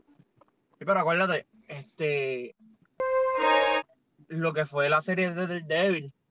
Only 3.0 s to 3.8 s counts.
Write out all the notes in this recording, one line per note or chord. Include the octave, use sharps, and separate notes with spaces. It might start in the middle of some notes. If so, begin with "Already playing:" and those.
Already playing: C5
D#4 A#4 C#5 G#5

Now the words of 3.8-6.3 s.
lo que fue la serie de Del Devil,